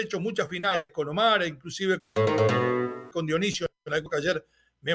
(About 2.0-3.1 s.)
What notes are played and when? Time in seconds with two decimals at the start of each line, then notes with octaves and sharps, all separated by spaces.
2.16 A2
2.27 D#3
2.38 A2
2.49 B2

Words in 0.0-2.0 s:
hecho muchas finales con Omar, e inclusive